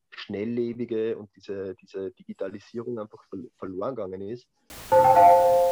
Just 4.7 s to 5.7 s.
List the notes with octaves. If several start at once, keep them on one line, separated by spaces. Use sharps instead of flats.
C5 A5
G5
C5 F5 A5
C5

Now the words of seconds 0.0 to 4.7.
Schnelllebige und diese, diese Digitalisierung einfach verloren gegangen ist.